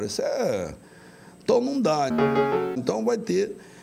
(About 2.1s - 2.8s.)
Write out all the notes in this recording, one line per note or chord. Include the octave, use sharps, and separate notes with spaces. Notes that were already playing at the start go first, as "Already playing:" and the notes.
Already playing: D#2
C#3 G#4
C#4 G#4
F#3 A4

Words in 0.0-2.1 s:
Isso é. Então não dá.